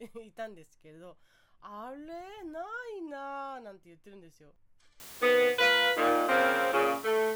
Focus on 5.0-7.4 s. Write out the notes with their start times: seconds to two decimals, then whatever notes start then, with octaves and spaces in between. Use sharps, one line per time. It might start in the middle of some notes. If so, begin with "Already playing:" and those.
5.22 C3 D#3 B3
5.59 A#3 F4 A#4 B4
5.96 A#2 D#3
6.29 C#3 F3 A#3 C4
6.73 A#2 C#3
7.04 A3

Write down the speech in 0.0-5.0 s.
いたんですけれどあれ？ないなーなんて言ってるんですよ。